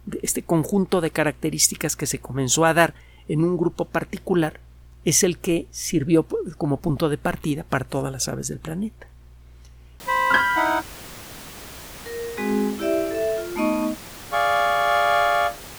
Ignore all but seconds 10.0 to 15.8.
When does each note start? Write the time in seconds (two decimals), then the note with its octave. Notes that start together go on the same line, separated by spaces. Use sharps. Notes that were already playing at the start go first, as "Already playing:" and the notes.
10.08 C5 B5
10.30 F6 G6
10.56 D#4 E4 F#5
12.06 A#4
12.37 G#3 C4 F#4 G#4
12.79 E4 G4 D5 E5
13.11 A4 E5
13.38 F4
13.56 A3 B3 D#4 D#5 C#6
14.32 G#4 D5 F5 C#6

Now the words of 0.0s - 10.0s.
este conjunto de características que se comenzó a dar en un grupo particular, es el que sirvió como punto de partida para todas las aves del planeta.